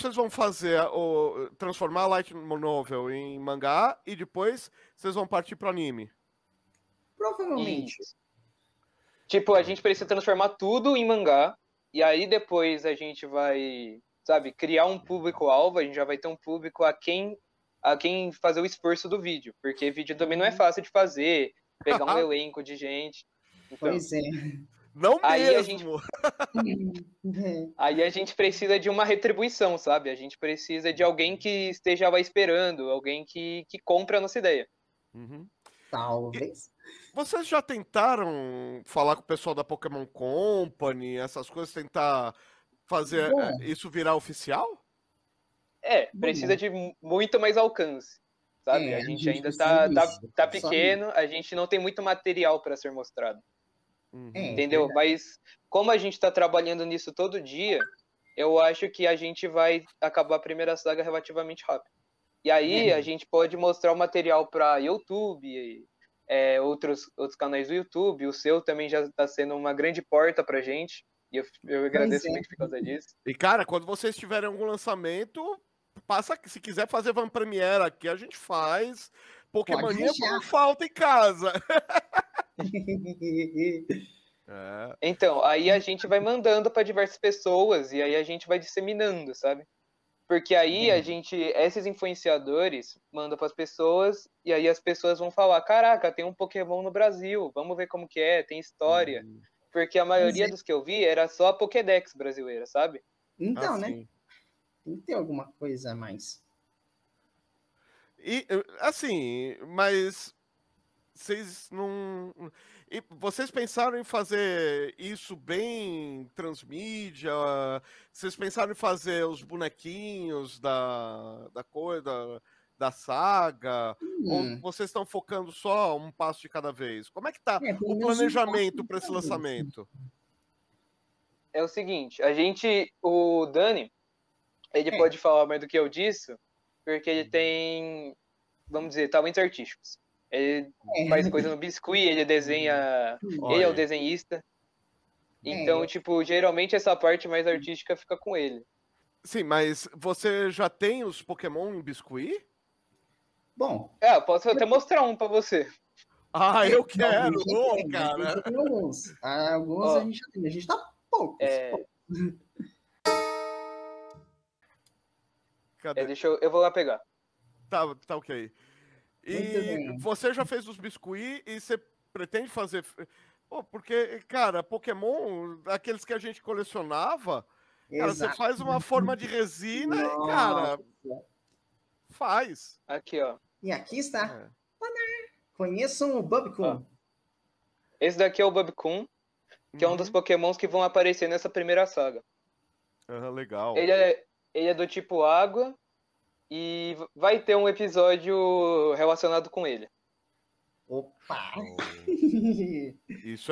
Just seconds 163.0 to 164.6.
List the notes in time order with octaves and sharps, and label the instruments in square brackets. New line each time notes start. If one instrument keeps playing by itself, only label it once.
[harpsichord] D#4 A4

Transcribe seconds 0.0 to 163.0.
vocês vão fazer o transformar a light novel em mangá e depois vocês vão partir para anime. Provavelmente. Isso. Tipo, a gente precisa transformar tudo em mangá. E aí depois a gente vai, sabe, criar um público-alvo. A gente já vai ter um público a quem, a quem fazer o esforço do vídeo. Porque vídeo também não é fácil de fazer. Pegar um elenco de gente. Então, Pois é. Não Aí a mesmo. É. Aí a gente precisa de uma retribuição, sabe? A gente precisa de alguém que esteja lá esperando, alguém que, que compre a nossa ideia. Uhum. Talvez. Vocês já tentaram falar com o pessoal da Pokémon Company, essas coisas, tentar fazer eh, isso virar oficial? É, precisa de mu- muito mais alcance, sabe? É, a a gente ainda tá, precisa tá, tá só pequeno, a gente não tem muito material para ser mostrado, Uhum. É, entendeu? Mas como a gente tá trabalhando nisso todo dia, eu acho que a gente vai acabar a primeira saga relativamente rápido. E aí É. a gente pode mostrar o material para YouTube, e, é, outros, outros canais do YouTube, o seu também já está sendo uma grande porta pra gente. E eu, eu agradeço é. muito por causa disso. E, cara, quando vocês tiverem algum lançamento, passa. Se quiser fazer Van Premiere aqui, a gente faz. Pokémonia deixar. por falta em casa. É. Então, aí a gente vai mandando para diversas pessoas e aí a gente vai disseminando, sabe? Porque aí a gente, esses influenciadores mandam para as pessoas e aí as pessoas vão falar: "Caraca, tem um Pokémon no Brasil, vamos ver como que é, tem história". Uhum. Porque a maioria Pois é. dos que eu vi era só a Pokédex brasileira, sabe? Então, Ah, né? Tem que ter alguma coisa a mais. E, assim, mas vocês não. E vocês pensaram em fazer isso bem transmídia? Vocês pensaram em fazer os bonequinhos da, da coisa? da saga? Hum. Ou vocês estão focando só um passo de cada vez? Como é que tá é, o planejamento para esse lançamento? É o seguinte, a gente, o Dani, ele é. pode falar mais do que eu disse, porque ele tem, vamos dizer, talentos artísticos. Ele é. faz coisa no biscuit, ele desenha, Olha. ele é o desenhista. Então, é. tipo, geralmente essa parte mais artística fica com ele. Sim, mas você já tem os Pokémon em biscuit? Bom. É, eu posso até mostrar um pra você. Ah, eu quero! Não, tem, cara. Alguns. Ah, alguns a gente já tem. A gente tá poucos. É...